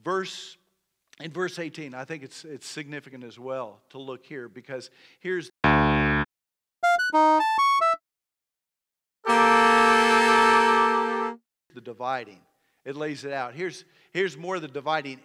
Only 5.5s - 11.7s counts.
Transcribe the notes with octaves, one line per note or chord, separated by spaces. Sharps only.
D2
F5
F#6
D#4
A5
C#6
E5
A#3 G4 A4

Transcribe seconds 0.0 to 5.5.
Verse in verse 18, I think it's, it's significant as well to look here because here's